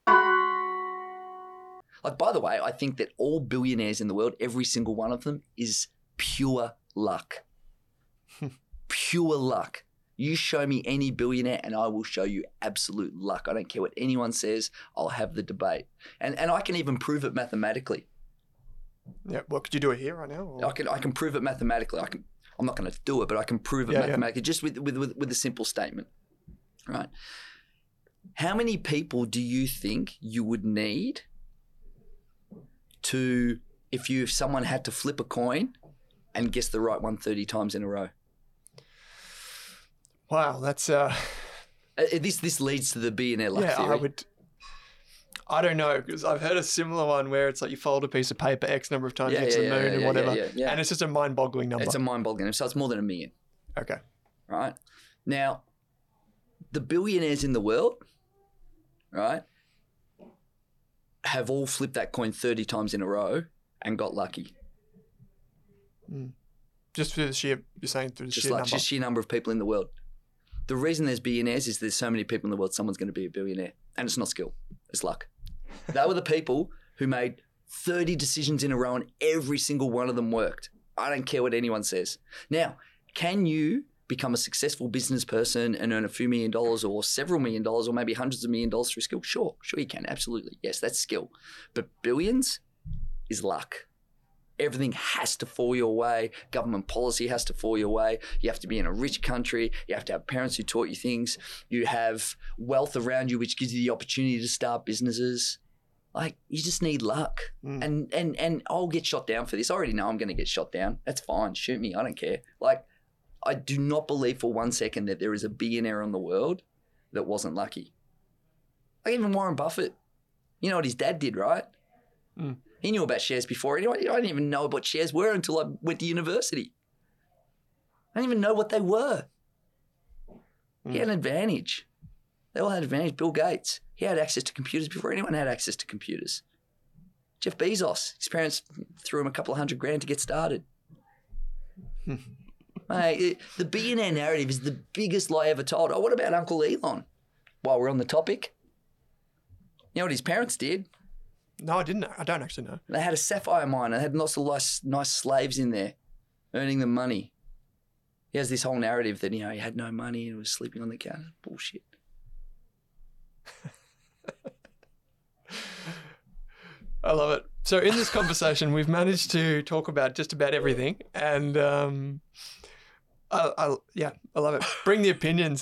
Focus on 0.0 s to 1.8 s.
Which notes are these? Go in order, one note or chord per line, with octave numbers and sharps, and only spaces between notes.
F#4 F#5 B5 C6